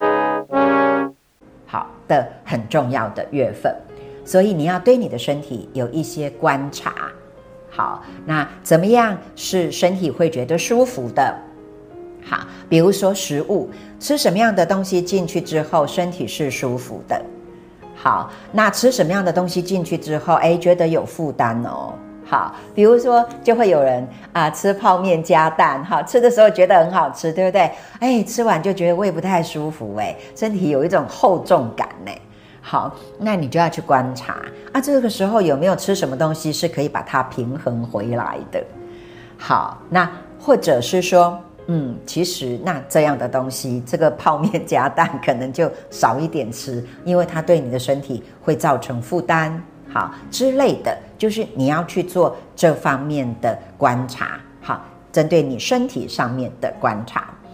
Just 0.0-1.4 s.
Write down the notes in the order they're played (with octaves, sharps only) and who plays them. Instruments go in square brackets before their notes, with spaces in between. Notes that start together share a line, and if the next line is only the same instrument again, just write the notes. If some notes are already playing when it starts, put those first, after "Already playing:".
Already playing: [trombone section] C#3 G#3 D#4 G#4 B4
C#3 G3 C#4 G4 A#4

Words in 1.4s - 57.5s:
好的很重要的月份，所以你要对你的身体有一些观察。好，那怎么样是身体会觉得舒服的？好，比如说食物，吃什么样的东西进去之后身体是舒服的？好，那吃什么样的东西进去之后，哎，觉得有负担哦？好，比如说就会有人啊吃泡面加蛋，哈，吃的时候觉得很好吃，对不对？哎，吃完就觉得胃不太舒服，哎，身体有一种厚重感呢。好，那你就要去观察啊，这个时候有没有吃什么东西是可以把它平衡回来的？好，那或者是说，嗯，其实那这样的东西，这个泡面加蛋可能就少一点吃，因为它对你的身体会造成负担。好之类的，就是你要去做这方面的观察。好，针对你身体上面的观察。